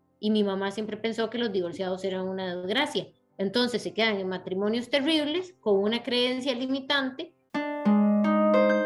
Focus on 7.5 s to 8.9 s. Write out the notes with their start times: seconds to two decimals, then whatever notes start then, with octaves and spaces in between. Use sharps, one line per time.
7.54 D4
7.85 G#3
8.24 D#4
8.54 C5
8.69 G6